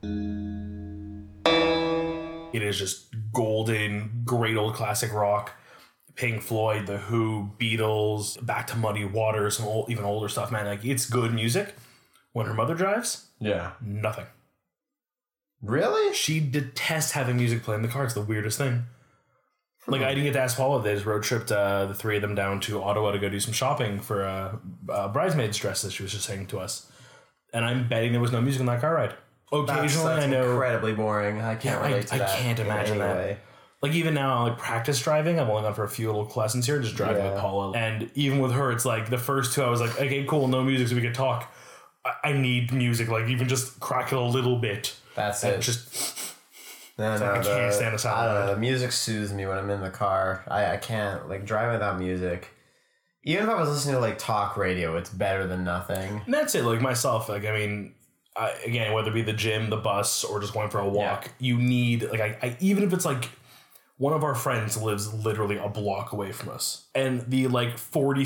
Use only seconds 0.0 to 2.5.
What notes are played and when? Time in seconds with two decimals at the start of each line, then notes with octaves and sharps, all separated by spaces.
0.03 F2 G#3 D#4
1.46 D2 E3 D#4 D#5